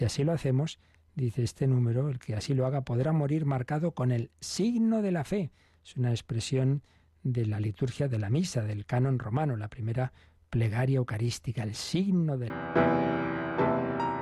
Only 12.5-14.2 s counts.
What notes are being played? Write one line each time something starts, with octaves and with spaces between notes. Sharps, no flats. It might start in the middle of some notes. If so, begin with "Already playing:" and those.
Already playing: F#1 E2 C3 E3
F#1 E2 C3 E3
F#1 E2 C3 E3 A5
A#5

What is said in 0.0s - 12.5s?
así lo hacemos, dice este número, el que así lo haga podrá morir marcado con el signo de la fe. Es una expresión de la liturgia de la misa, del canon romano, la primera plegaria eucarística, el signo de